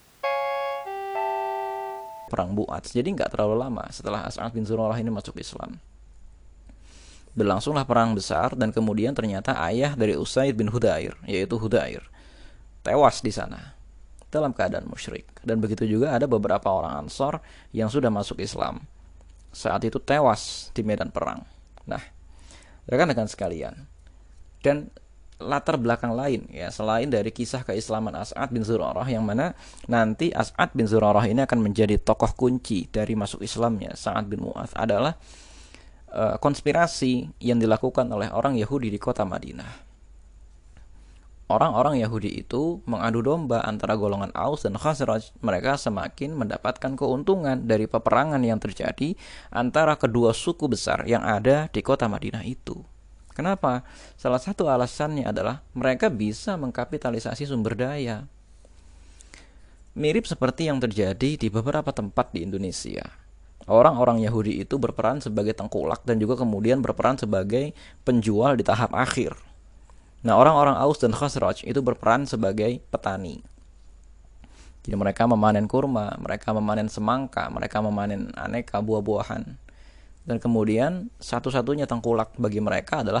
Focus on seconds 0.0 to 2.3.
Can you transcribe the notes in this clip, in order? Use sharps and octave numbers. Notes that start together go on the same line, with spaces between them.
C#5 F5 G#5 C7
G4
E5 A5